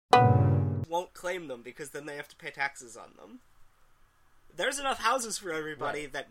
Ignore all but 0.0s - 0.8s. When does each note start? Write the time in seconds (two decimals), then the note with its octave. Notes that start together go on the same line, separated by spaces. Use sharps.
0.13 G2 A#2 C#3 B3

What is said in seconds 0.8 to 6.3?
won't claim them because then they have to pay taxes on them. There's enough houses for everybody Right. that